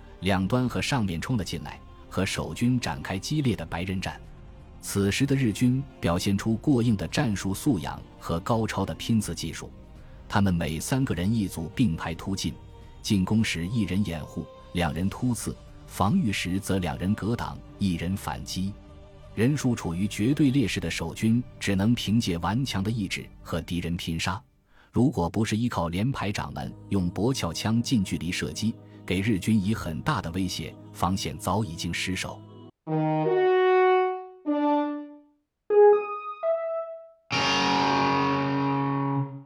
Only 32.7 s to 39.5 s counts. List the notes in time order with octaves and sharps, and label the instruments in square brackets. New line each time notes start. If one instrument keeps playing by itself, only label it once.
[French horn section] D#3
F#4
D4
[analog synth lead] G#4
D#6
E5
[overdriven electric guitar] C#3 A#4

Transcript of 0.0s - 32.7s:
两端和上面冲了进来，和守军展开激烈的白刃战。此时的日军表现出过硬的战术素养和高超的拼刺技术，他们每三个人一组并排突进，进攻时一人掩护，两人突刺；防御时则两人格挡，一人反击。人数处于绝对劣势的守军只能凭借顽强的意志和敌人拼杀。如果不是依靠连排长们用驳壳枪近距离射击，给日军以很大的威胁，防线早已经失守。